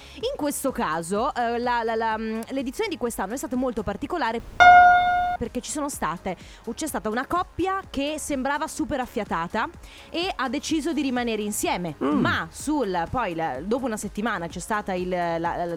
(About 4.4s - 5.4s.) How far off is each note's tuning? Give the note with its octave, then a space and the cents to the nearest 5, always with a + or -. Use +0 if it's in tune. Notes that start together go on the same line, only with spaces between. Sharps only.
F5 +40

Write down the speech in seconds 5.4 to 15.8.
perché ci sono state, c'è stata una coppia che sembrava super affiatata e ha deciso di rimanere insieme, ma sul, poi dopo una settimana c'è stata il,